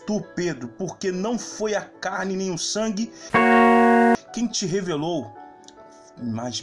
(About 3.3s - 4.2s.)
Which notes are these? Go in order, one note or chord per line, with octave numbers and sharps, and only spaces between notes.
A#3 F#4 C#5